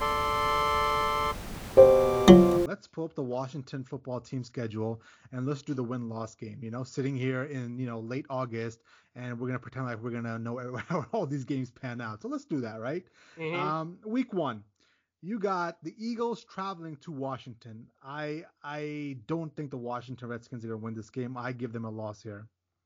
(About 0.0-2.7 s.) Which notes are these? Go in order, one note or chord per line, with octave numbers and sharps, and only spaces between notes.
A4 D5 C6
B2 G4 C5 D6
F#3 F4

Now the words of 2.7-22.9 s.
Let's pull up the Washington football team schedule and let's do the win loss game. You know, sitting here in, you know, late August and we're going to pretend like we're going to know how all these games pan out. So let's do that, right? Mm-hmm. Um, week one, you got the Eagles traveling to Washington. I I don't think the Washington Redskins are going to win this game. I give them a loss here.